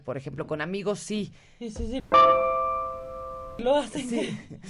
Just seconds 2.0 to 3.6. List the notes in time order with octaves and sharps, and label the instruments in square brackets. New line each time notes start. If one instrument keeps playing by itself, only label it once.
[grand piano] C5 E5 D6